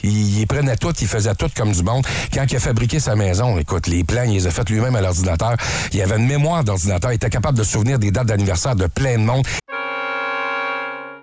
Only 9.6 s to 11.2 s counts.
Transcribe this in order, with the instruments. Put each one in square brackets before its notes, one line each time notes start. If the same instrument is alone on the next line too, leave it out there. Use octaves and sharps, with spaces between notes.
[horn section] C#3 C4 A#4 C5 C#5